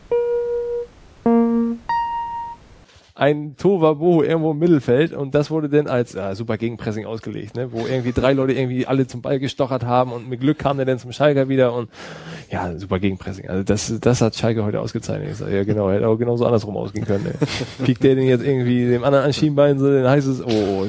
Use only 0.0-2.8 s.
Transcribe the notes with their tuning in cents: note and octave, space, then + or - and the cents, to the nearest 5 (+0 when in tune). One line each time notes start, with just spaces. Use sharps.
A#4 +40
A#3 -5
A#5 +5